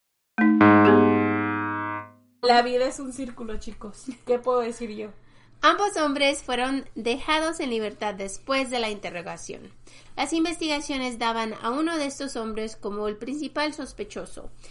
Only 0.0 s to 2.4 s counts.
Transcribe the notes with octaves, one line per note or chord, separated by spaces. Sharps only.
A3 D#4
G#2
B3 G4 G#4